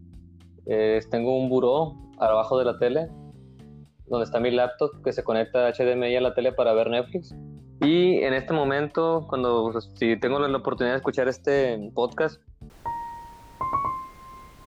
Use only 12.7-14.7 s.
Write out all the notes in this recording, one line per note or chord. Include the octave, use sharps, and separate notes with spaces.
A#5
C6
C#6
C6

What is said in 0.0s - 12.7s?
Eh, tengo un buró abajo de la tele donde está mi laptop que se conecta a HDMI a la tele para ver Netflix. Y en este momento, cuando si tengo la oportunidad de escuchar este podcast,